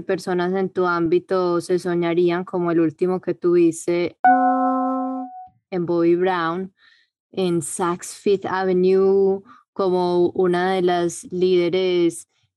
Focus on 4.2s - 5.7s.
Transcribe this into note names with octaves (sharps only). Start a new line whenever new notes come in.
C4 F#5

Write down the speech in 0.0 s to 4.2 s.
personas en tu ámbito se soñarían, como el último que tuviste